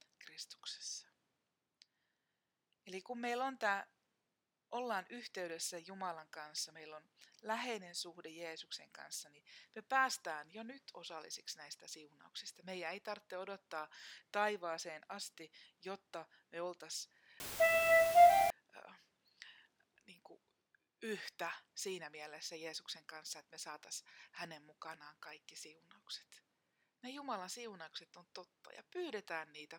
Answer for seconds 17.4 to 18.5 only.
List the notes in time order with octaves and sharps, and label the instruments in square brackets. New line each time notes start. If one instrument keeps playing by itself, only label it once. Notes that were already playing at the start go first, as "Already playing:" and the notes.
[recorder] E5
F5
G5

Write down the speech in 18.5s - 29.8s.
äh, niin yhtä siinä mielessä Jeesuksen kanssa, että me saataisiin hänen mukanaan kaikki siunaukset. Ne Jumalan siunaukset on totta ja pyydetään niitä.